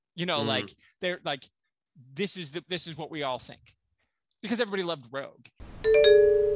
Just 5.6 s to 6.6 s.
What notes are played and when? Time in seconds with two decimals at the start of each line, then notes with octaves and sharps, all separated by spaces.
5.84 A4
5.94 D5
6.04 G#4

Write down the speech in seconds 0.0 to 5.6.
you know, Mhm. like they're like, this is the, this is what we all think because everybody loved Rogue.